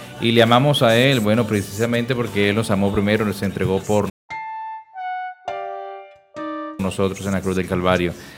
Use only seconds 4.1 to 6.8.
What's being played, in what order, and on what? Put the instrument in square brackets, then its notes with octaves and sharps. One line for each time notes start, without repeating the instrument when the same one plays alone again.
[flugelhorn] A5 [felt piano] C7
[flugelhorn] F#5
[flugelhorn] G4 [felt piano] D5 F5
[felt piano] D#4 [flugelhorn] D5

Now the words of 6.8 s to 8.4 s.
nosotros en la cruz del Calvario.